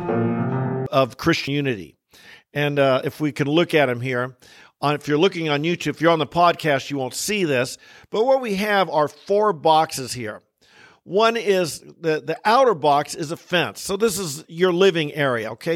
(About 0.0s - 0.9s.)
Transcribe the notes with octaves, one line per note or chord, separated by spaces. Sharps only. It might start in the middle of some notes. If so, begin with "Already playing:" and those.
Already playing: F3
A#2
F3
C3
C3
C3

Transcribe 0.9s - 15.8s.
of Christian unity, and uh, if we can look at them here, on if you're looking on YouTube, if you're on the podcast, you won't see this, but what we have are four boxes here. One is the, the outer box is a fence. So this is your living area, okay?